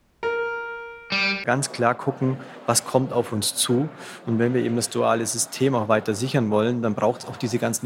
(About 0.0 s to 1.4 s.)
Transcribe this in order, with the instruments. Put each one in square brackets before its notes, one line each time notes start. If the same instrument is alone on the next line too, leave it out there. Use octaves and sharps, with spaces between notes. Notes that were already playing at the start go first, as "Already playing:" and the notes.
[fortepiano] A#4
[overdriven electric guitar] G3